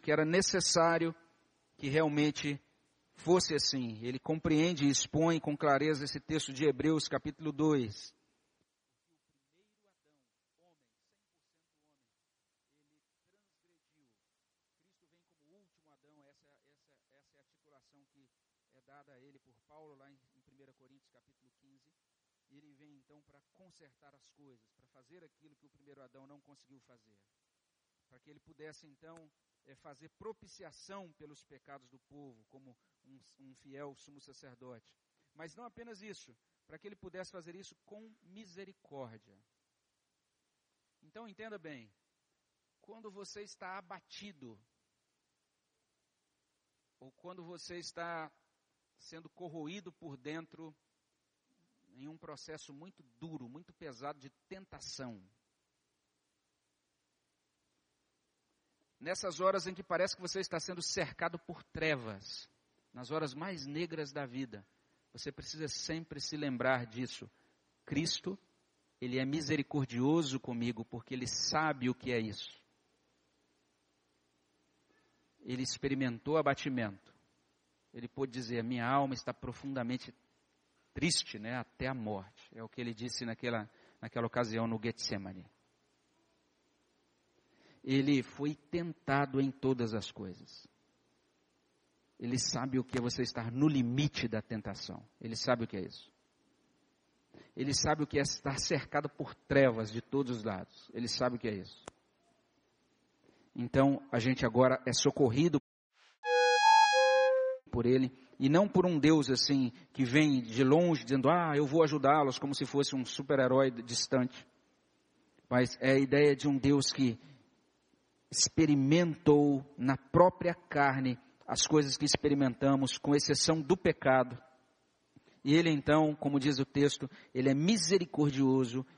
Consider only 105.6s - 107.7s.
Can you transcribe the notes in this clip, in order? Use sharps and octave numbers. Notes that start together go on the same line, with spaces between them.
B4 G#5
A5
C5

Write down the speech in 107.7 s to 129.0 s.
por Ele e não por um Deus assim que vem de longe dizendo, ah, eu vou ajudá-los como se fosse um super-herói distante. Mas é a ideia de um Deus que experimentou na própria carne as coisas que experimentamos, com exceção do pecado. E ele então, como diz o texto, ele é misericordioso